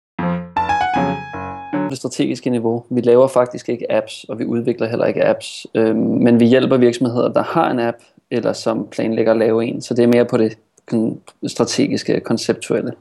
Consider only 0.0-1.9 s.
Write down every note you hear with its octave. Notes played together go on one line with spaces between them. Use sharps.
F2 F3
F1 A5
G#5
F#5
F2 C#3 F#3 G#5
F#1
D3 F#3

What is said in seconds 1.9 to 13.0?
det strategiske niveau. Vi laver faktisk ikke apps, og vi udvikler heller ikke apps. Øhm, men vi hjælper virksomheder, der har en app, eller som planlægger at lave en. Så det er mere på det strategiske, konceptuelle